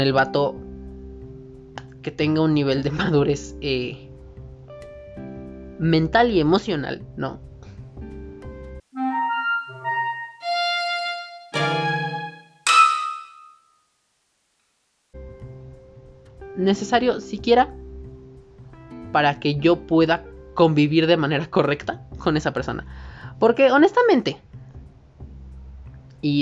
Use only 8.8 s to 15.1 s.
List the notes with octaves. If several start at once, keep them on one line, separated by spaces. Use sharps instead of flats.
C4
A#5
F6
C3
A#5
F5
D3 E3 A#4 D5 F5 G#5
D#6 E6